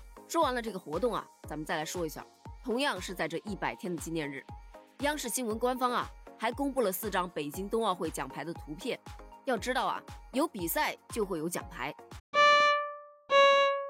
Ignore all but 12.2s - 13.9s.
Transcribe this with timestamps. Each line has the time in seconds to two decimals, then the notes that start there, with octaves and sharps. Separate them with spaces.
12.35 D5
13.31 C#5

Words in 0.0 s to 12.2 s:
说完了这个活动啊，咱们再来说一下，同样是在这一百天的纪念日，央视新闻官方啊还公布了四张北京冬奥会奖牌的图片。要知道啊，有比赛就会有奖牌，